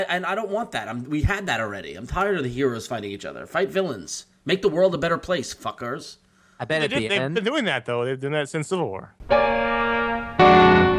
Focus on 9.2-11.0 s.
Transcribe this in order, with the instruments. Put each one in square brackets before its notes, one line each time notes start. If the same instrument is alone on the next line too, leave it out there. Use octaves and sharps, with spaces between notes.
[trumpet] A#3 [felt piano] C#5 D5 G#5
[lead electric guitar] F2 G#3 [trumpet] D4 [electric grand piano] F#4 [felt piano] D5 F#5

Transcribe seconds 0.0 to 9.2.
And I don't want that. I'm, we had that already. I'm tired of the heroes fighting each other. Fight villains. Make the world a better place, fuckers. I bet They at did, the they've end. been doing that though. They've done that since Civil War.